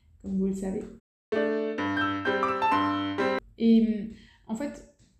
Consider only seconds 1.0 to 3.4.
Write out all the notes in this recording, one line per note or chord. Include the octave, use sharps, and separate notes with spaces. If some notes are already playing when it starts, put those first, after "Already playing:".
A3 D4
G2
G6
E6
G3 C4 G6
D6
E6
A5
G2 C6
G3 C4